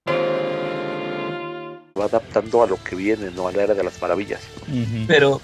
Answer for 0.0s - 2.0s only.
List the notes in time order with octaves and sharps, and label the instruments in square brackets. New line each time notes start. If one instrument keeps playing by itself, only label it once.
[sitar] D#2 [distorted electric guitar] D3 G#3 [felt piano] C4 [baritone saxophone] F4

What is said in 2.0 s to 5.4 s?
va adaptando a lo que viene, ¿no? A la era de las maravillas. Pero,